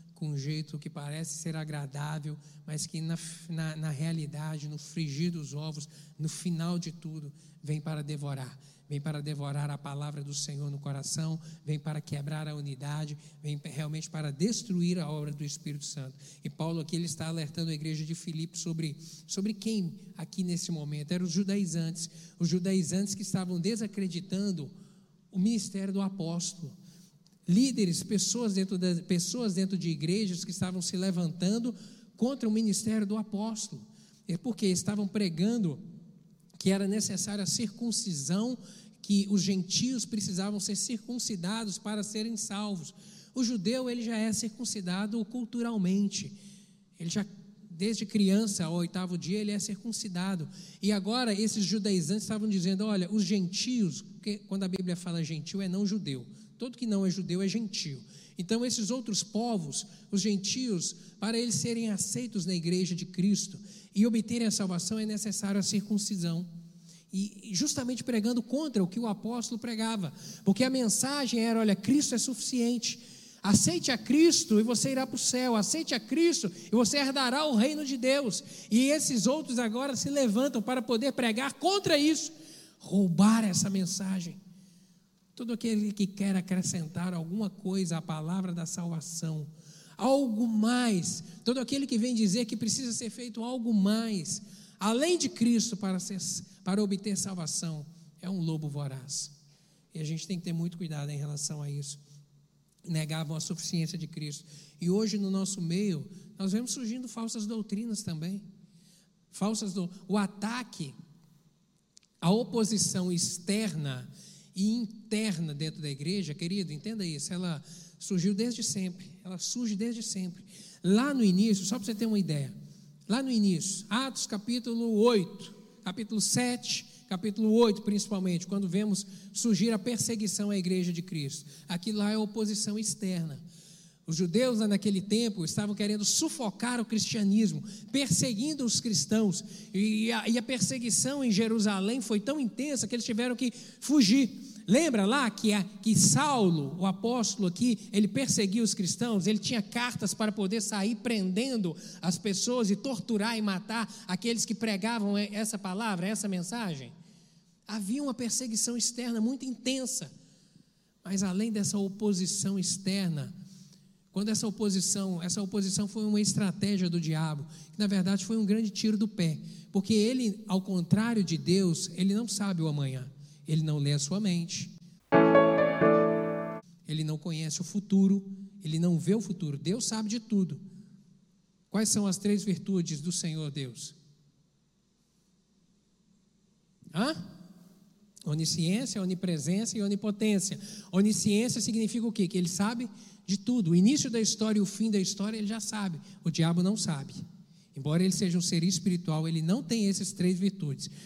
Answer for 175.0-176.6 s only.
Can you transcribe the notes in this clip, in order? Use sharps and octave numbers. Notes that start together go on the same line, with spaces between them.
E3 A3 C#4
C#5
D5
E3 A3 D4